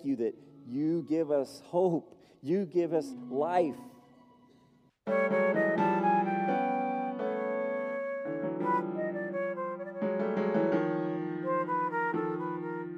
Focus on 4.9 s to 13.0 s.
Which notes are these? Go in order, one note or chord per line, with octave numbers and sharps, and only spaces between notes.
G3 A3 C#5
F#3 G#3 C#5
E3 F#3 D#5
F3 G3 A5
G#5
G5
B3 C#4
A3 B3 C#5
D3 E3
E3 F#3
F3 G3 B4
D#5
D5
C#5
C5
C#5
D5
C#5
F#3 G#3
G3 A3
F#3 G#3
E3 F#3
D#3 F3
C5
B4
A#4
D#3 F3 A4
B4
A#4